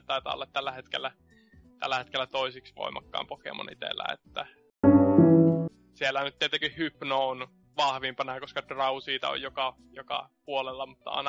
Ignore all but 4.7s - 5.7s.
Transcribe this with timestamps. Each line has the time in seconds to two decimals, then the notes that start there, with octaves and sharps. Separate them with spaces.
4.83 G2 C#4
5.18 E3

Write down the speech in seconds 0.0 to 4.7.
Että taitaa olla tällä hetkellä, tällä hetkellä toisiksi voimakkaan Pokemon itsellä. Että